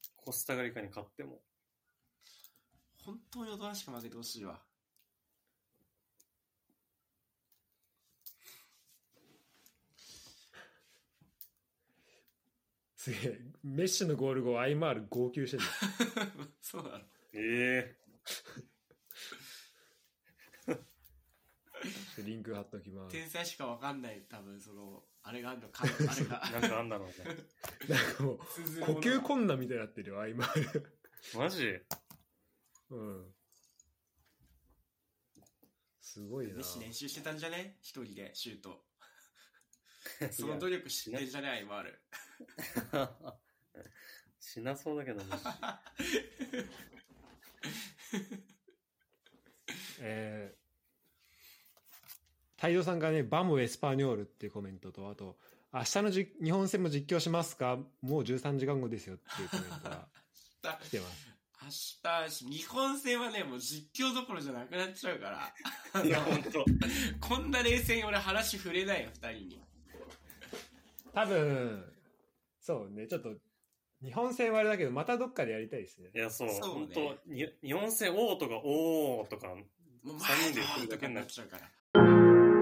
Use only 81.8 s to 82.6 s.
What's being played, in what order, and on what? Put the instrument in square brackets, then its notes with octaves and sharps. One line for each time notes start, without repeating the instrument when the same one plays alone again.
[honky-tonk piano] A#2 F3 G#3 [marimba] F4